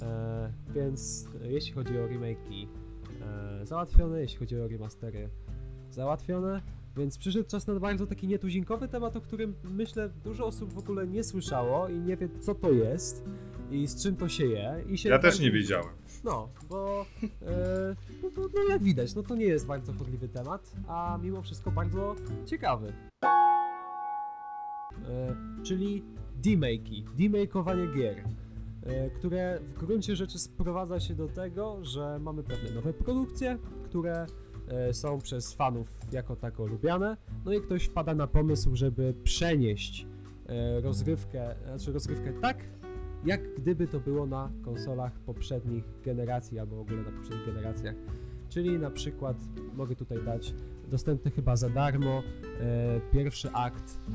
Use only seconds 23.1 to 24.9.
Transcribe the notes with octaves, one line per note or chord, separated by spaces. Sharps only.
F#5 G#5 A5 C#6